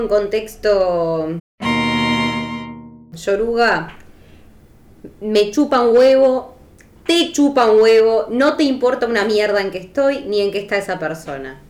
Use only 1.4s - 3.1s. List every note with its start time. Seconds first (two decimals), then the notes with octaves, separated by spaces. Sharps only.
1.61 D#2 B2 A#4 C6